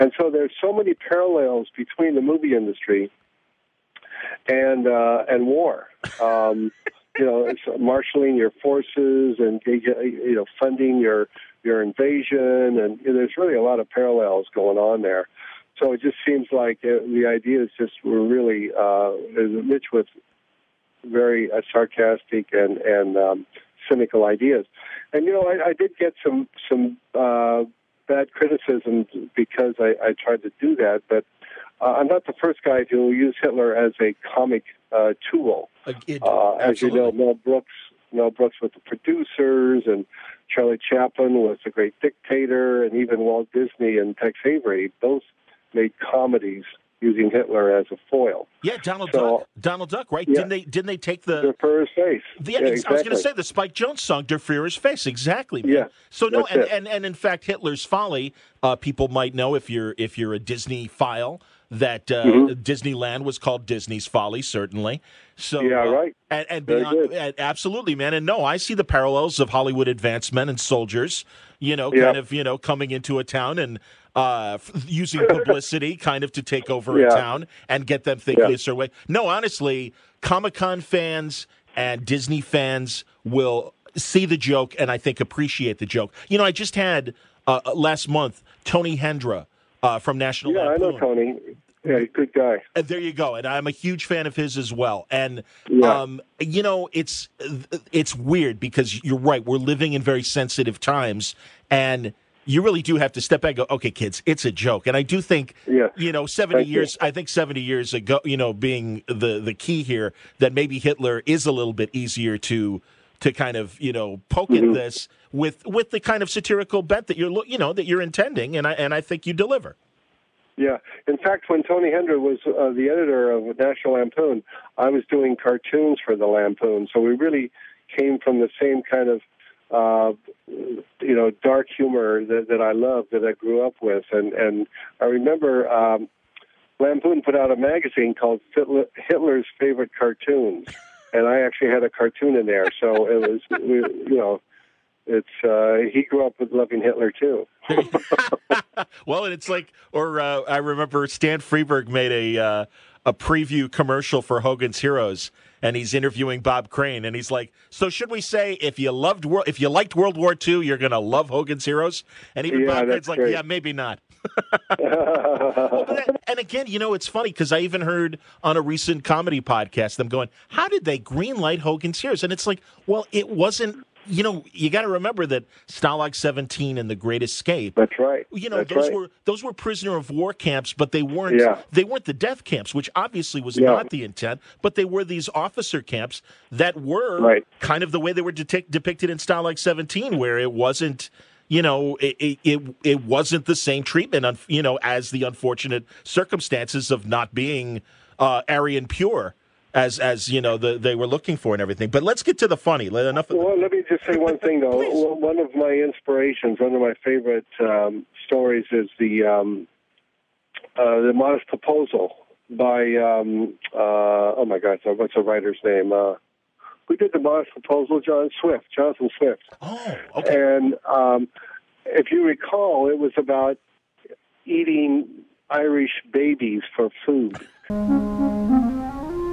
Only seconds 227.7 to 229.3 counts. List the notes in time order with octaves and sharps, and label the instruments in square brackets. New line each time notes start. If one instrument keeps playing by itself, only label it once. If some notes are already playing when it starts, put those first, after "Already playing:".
Already playing: [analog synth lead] G#3
[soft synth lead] C#4
C#4
[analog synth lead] A#3 [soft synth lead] C4
[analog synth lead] A#3
C4
C#4
D#4
F4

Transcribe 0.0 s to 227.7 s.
And so there's so many parallels between the movie industry and uh, and war. Um, you know, it's marshaling your forces and you know funding your your invasion, and you know, there's really a lot of parallels going on there. So it just seems like uh, the ideas just were really uh, rich with very uh, sarcastic and and um, cynical ideas. And you know, I, I did get some some uh, bad criticism because I, I tried to do that, but uh, I'm not the first guy to use Hitler as a comic uh, tool. Uh, it- Uh, as you know. Mel Brooks, Mel Brooks with the producers, and Charlie Chaplin was the great dictator, and even Walt Disney and Tex Avery both made comedies using Hitler as a foil yeah, Donald so- Duck. Donald Duck, right? Yeah. Didn't they? Didn't they take the? for his face. The, yeah, I was going to say the Spike Jones song "Der Führer's Face." Exactly. man. Yeah, So no, and, and and in fact, Hitler's Folly. Uh, people might know if you're if you're a Disney file that uh, Mm-hmm. Disneyland was called Disney's Folly, certainly. So Yeah, uh, right. And, and beyond, and absolutely, man. And no, I see the parallels of Hollywood advancement and soldiers. You know, Yeah. kind of you know coming into a town and uh, using publicity, kind of to take over a town and get them thinking Yeah. a certain way. No, honestly, Comic Con fans and Disney fans will see the joke and I think appreciate the joke. You know, I just had uh, last month Tony Hendra uh, from National Yeah, I know Tony. Yeah, good guy. And there you go. And I'm a huge fan of his as well. And Yeah. um, you know, it's it's weird because you're right. We're living in very sensitive times, and you really do have to step back. and go, okay, kids, it's a joke. And I do think, Yeah. you know, 70 Thank you. years. I think 70 years ago, you know, being the the key here, that maybe Hitler is a little bit easier to to kind of you know poke Mm-hmm. at this with with the kind of satirical bent that you're you know that you're intending, and I and I think you deliver. Yeah. In fact, when Tony Hendra was uh, the editor of National Lampoon, I was doing cartoons for the Lampoon. So we really came from the same kind of, uh, you know, dark humor that, that I love, that I grew up with. And, and I remember um, Lampoon put out a magazine called Hitler's Favorite Cartoons. And I actually had a cartoon in there. So it was, we, you know, it's uh, he grew up with loving Hitler too. well, and it's like, or uh, I remember Stan Freberg made a uh, a preview commercial for Hogan's Heroes, and he's interviewing Bob Crane, and he's like, "So should we say if you loved if you liked World War II, you're gonna love Hogan's Heroes?" And even Yeah, Bob Crane's like, great. "Yeah, maybe not." Well, that- and again, you know, it's funny because I even heard on a recent comedy podcast them going, "How did they greenlight Hogan's Heroes?" And it's like, well, it wasn't you know, you got to remember that Stalag 17 and The Great Escape. That's right. You know, That's those right. were those were prisoner of war camps, but they weren't Yeah. they weren't the death camps, which obviously was Yeah. not the intent. But they were these officer camps that were Right. kind of the way they were depict, depicted in Stalag 17, where it wasn't. You know, it, it it wasn't the same treatment, you know, as the unfortunate circumstances of not being uh, Aryan pure, as as you know the, they were looking for and everything. But let's get to the funny. Let- Enough. Of Well, let me just say one thing, though. One of my inspirations, one of my favorite um, stories is the um, uh, the Modest Proposal by um, uh, oh my God, what's the writer's name? Uh, who did the Modest Proposal? John Swift, Jonathan Swift. oh, okay. And um, if you recall, it was about eating Irish babies for food.